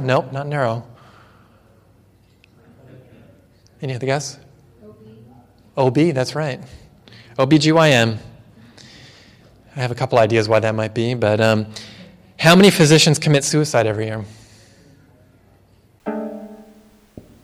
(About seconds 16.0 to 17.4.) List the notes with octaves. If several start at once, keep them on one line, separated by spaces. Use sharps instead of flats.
G#3 A3 D4 E5 G5